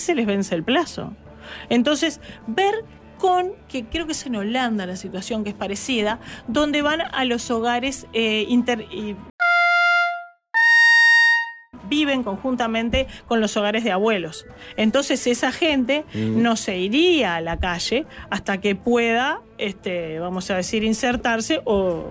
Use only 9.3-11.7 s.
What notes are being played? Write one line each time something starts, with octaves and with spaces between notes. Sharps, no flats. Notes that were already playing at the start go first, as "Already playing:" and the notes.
F5
A#5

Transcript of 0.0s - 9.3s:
se les vence el plazo. Entonces, ver con, que creo que es en Holanda la situación que es parecida, donde van a los hogares eh, inter- y